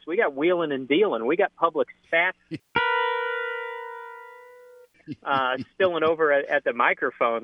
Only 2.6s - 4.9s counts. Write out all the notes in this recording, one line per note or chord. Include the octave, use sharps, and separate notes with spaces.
A#4 B4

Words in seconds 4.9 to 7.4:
uh, spilling over at, at the microphone.